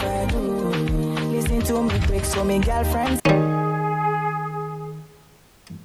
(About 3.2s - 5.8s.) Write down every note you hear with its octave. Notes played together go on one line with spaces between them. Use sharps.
D#3 G3 C#4 G#4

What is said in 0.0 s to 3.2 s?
I do? Listen to me quick, so me girlfriend